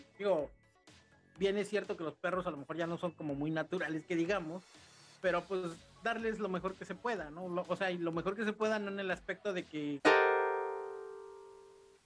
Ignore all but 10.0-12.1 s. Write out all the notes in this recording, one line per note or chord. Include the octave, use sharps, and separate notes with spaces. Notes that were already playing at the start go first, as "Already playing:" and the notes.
G4 A4 A#4 C5 D#5 F#5